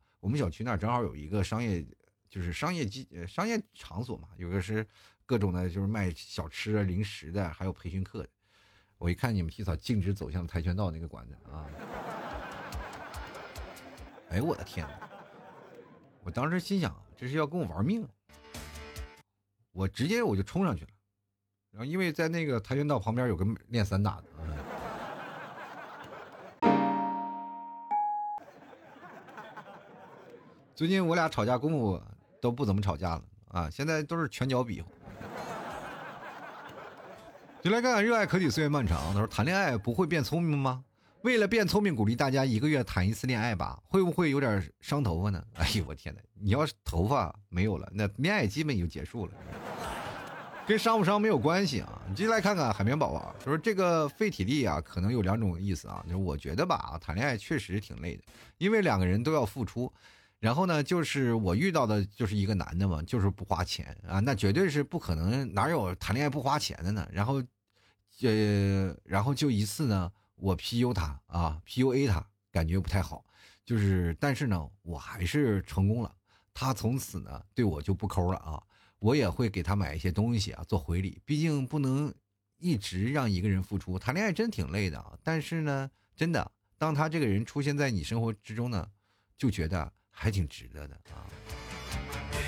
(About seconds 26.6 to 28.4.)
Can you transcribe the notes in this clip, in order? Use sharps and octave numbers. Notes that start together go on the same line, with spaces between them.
C#3 G3 A#3 D#4 A#5
G#5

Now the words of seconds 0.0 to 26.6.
我们小区那儿正好有一个商业，就是商业机呃商业场所嘛，有个是各种的，就是卖小吃、零食的，还有培训课的。我一看你们提早径直走向跆拳道那个馆子啊！哎呦我的天哪！我当时心想，这是要跟我玩命。我直接我就冲上去了。然后，因为在那个跆拳道旁边有个练散打的。